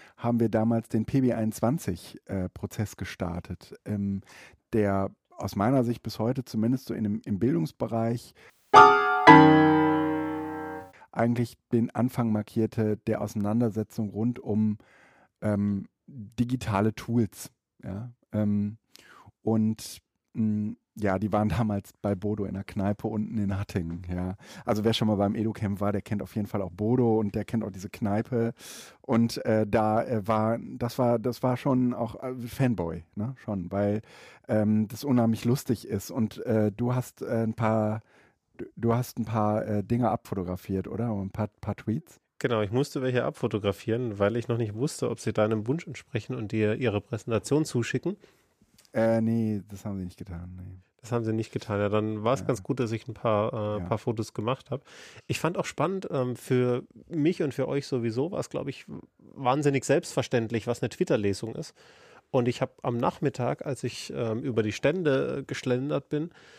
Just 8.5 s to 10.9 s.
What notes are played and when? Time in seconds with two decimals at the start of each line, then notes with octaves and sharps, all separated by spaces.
8.74 G#4 F#5 A5 D6 D#6 F6
9.27 F#2 D#3 A5 B5 G#6 B6